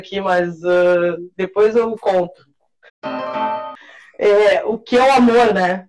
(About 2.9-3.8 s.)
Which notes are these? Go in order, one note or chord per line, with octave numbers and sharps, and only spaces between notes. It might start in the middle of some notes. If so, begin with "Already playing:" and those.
A2 G3 C4 D#5
C5
D5
A2 A3 C4 D#5